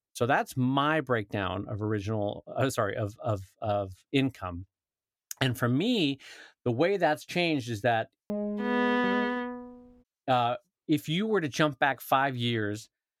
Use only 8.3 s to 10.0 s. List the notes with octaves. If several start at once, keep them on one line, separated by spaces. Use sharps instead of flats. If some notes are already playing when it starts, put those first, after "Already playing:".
Already playing: G#3
B3
G3
G#3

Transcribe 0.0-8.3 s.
So that's my breakdown of original uh, sorry, of of of income. And for me, the way that's changed is that